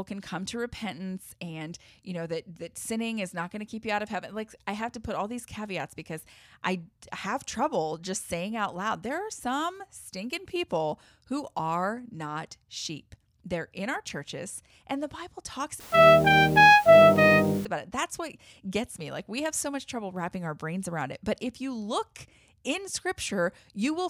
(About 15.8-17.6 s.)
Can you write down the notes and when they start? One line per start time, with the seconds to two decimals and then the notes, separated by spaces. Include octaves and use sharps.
15.93 D#2 D#3 G3 E5
16.24 G5
16.56 G#5
16.86 G1 G2 D#3 G3 E5
17.17 D#5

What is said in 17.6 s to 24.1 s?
about it. That's what gets me. Like, we have so much trouble wrapping our brains around it. But if you look in scripture, you will